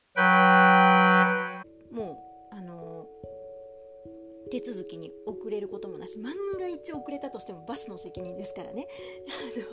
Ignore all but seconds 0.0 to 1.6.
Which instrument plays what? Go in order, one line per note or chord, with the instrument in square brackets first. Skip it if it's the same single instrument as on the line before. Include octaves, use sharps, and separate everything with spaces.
[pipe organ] F#3 B4 G5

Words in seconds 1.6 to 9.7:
もうあのー、手続きに遅れることもなし。万が一遅れたとしてもバスの責任ですからね。